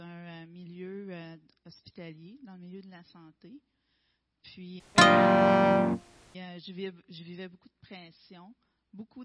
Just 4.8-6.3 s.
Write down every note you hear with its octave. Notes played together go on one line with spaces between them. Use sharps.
F#2 A#2 G3 F4 D#5